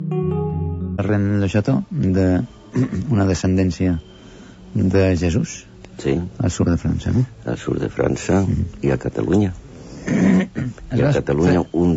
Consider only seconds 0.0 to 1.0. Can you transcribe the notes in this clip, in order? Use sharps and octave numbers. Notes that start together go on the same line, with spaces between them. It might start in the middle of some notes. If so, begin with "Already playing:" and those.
Already playing: D#3 F#3
F#4
F2
G#4
F2
F#3